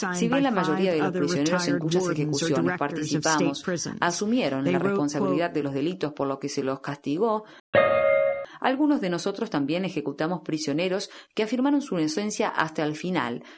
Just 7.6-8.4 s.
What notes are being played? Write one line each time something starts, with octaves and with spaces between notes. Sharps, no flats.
C#5 D#5 F5 D#6